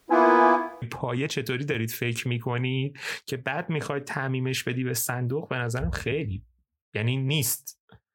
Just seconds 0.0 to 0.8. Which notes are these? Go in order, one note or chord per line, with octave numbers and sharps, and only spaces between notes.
A#3 B3 E4 F4 G#5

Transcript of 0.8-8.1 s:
پایه چطوری دارید فکر می‌کنید که بعد می‌خواید تعمیمش بدی به صندوق؟ به نظرم خیلی یعنی نیست